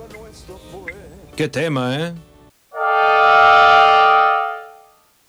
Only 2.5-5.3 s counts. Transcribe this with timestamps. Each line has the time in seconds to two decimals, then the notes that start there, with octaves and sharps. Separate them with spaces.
2.74 A4 D5 D#5 F5 G5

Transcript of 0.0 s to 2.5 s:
Qué tema, ¿eh?